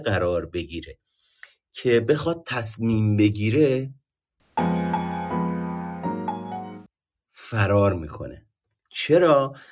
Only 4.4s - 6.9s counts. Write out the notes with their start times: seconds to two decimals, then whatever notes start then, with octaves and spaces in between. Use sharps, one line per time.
4.57 F2 F3 G#3 B3 G#5
4.93 G#5
5.30 F2 F3 G#3 B3 B5
6.03 G#2 F#3 A#3 A#5
6.28 G#5
6.52 F#5